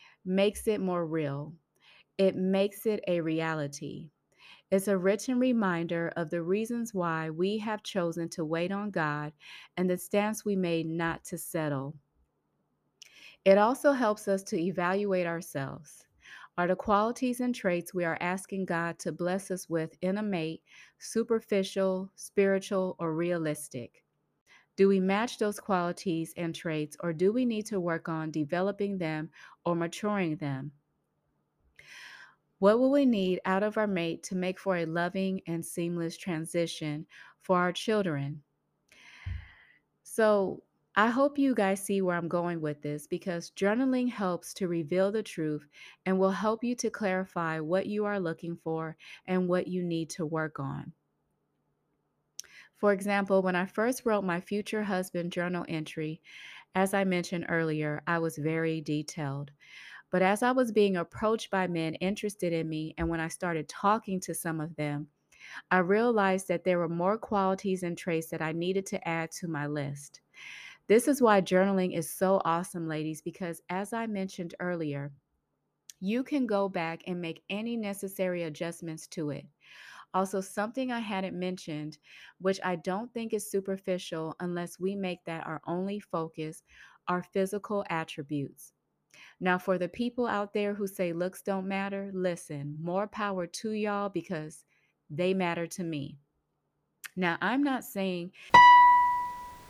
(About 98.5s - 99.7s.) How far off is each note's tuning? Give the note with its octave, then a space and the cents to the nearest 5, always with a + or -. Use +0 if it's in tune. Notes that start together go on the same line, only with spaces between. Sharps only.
B5 -10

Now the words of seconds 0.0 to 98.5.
makes it more real. It makes it a reality. It's a written reminder of the reasons why we have chosen to wait on God and the stance we made not to settle. It also helps us to evaluate ourselves. Are the qualities and traits we are asking God to bless us with in a mate superficial, spiritual, or realistic? Do we match those qualities and traits, or do we need to work on developing them or maturing them? What will we need out of our mate to make for a loving and seamless transition for our children? So, I hope you guys see where I'm going with this because journaling helps to reveal the truth and will help you to clarify what you are looking for and what you need to work on. For example, when I first wrote my future husband journal entry, as I mentioned earlier, I was very detailed. But as I was being approached by men interested in me, and when I started talking to some of them, I realized that there were more qualities and traits that I needed to add to my list. This is why journaling is so awesome, ladies, because as I mentioned earlier, you can go back and make any necessary adjustments to it. Also, something I hadn't mentioned, which I don't think is superficial unless we make that our only focus, are physical attributes. Now, for the people out there who say looks don't matter, listen, more power to y'all because they matter to me. Now, I'm not saying